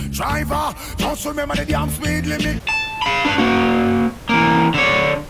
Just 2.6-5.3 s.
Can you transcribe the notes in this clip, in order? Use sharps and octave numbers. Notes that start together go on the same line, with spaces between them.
A5
F5 B5
D4 B4
A#3 F#4
E3 A#3
D3 C#5